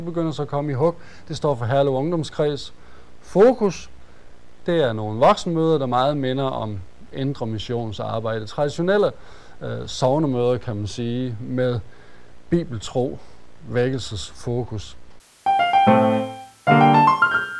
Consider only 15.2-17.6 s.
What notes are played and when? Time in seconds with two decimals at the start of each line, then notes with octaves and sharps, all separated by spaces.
15.46 G5
15.59 F5
15.73 G5
15.86 A2 A3 C4
16.67 D3 G3 A#3 F5
16.81 G5
16.94 A5
17.07 C6
17.22 F6
17.31 G6
17.34 F6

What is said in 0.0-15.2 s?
De begynder så at komme i hug. Det står for Herlev Ungdomskreds. Fokus, det er nogle voksenmøder, der meget minder om indre missionsarbejde. Traditionelle øh, sovnemøder, kan man sige, med bibeltro, vækkelsesfokus.